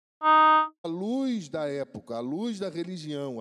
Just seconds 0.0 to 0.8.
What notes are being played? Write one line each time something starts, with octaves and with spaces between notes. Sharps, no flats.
D#4